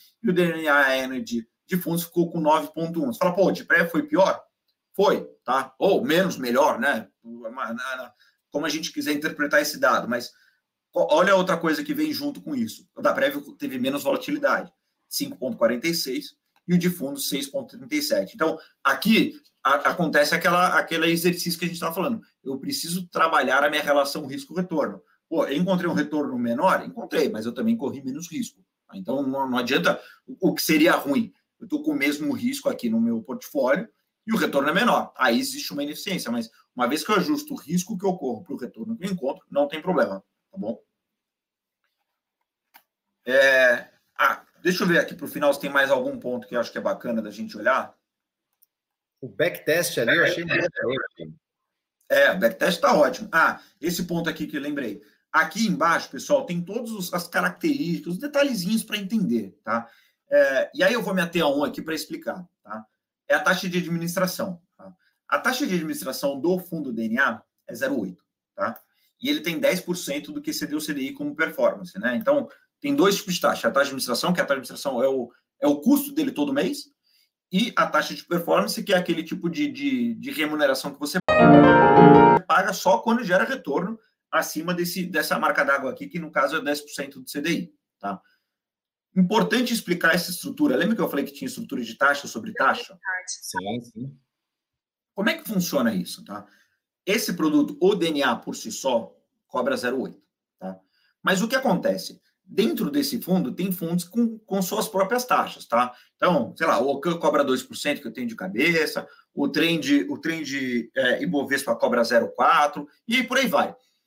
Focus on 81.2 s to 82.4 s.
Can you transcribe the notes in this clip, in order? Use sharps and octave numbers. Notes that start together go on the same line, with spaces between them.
D#5
D3 F3 A#3 F5
D5
C5
A#4
G#4
D3 F3 A#3 G#4
A#4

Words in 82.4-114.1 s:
paga só quando gera retorno acima desse, dessa marca d'água aqui, que no caso é 10% do CDI, tá? Importante explicar essa estrutura. Lembra que eu falei que tinha estrutura de taxa sobre taxa? Sim, sim. Como é que funciona isso, tá? Esse produto, o DNA por si só, cobra 0,8, tá? Mas o que acontece? Dentro desse fundo, tem fundos com, com suas próprias taxas, tá? Então, sei lá, o Ocan cobra 2%, que eu tenho de cabeça, o trend, o trend é, Ibovespa cobra 0,4%, e por aí vai.